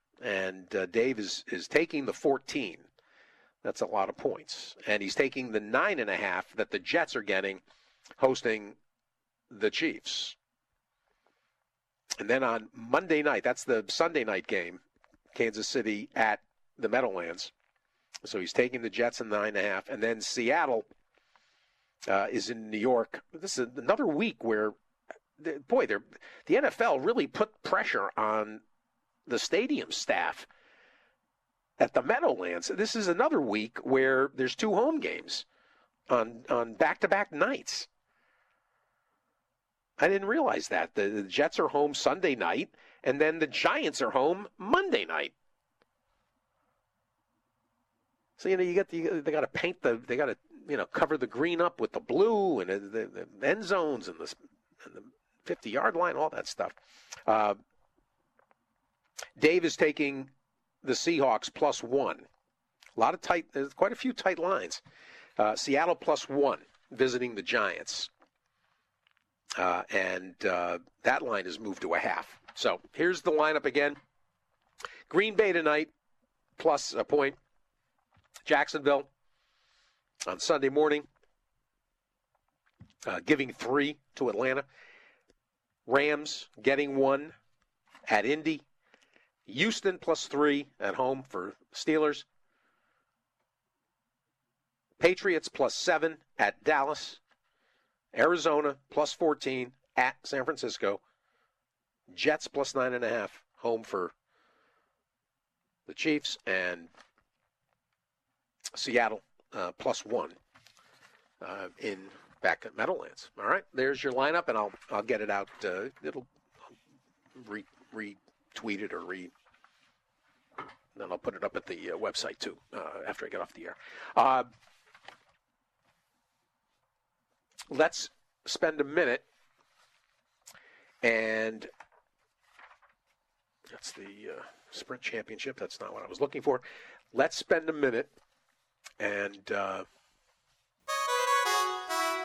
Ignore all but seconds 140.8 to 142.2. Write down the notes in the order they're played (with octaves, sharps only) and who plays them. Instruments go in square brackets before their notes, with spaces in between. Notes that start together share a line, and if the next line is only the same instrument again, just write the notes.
[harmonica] C#5 D#5
B4 C#5
C5
B4 C#5
F#4 G#4
E4 F#4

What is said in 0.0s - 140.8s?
and uh, Dave is is taking the 14. That's a lot of points, and he's taking the nine and a half that the Jets are getting, hosting the Chiefs. And then on Monday night, that's the Sunday night game, Kansas City at the Meadowlands. So he's taking the Jets in nine and a half, and then Seattle uh, is in New York. This is another week where, boy, the NFL really put pressure on the stadium staff at the Meadowlands. This is another week where there's two home games on on back to back nights. I didn't realize that the, the Jets are home Sunday night, and then the Giants are home Monday night. So you know you get the, they got to paint the they got to you know cover the green up with the blue and the, the end zones and the and the 50 yard line, all that stuff. Uh, Dave is taking the Seahawks plus one. A lot of tight, there's quite a few tight lines. Uh, Seattle plus one, visiting the Giants. Uh, and uh, that line has moved to a half. So here's the lineup again Green Bay tonight, plus a point. Jacksonville on Sunday morning, uh, giving three to Atlanta. Rams getting one at Indy. Houston plus three at home for Steelers. Patriots plus seven at Dallas. Arizona plus 14 at San Francisco. Jets plus nine and a half home for the Chiefs. And Seattle uh, plus one uh, in back at Meadowlands. All right, there's your lineup, and I'll I'll get it out. Uh, it'll re retweet it or re. Then I'll put it up at the uh, website too uh, after I get off the air. Uh, let's spend a minute and that's the uh, sprint championship. That's not what I was looking for. Let's spend a minute and uh,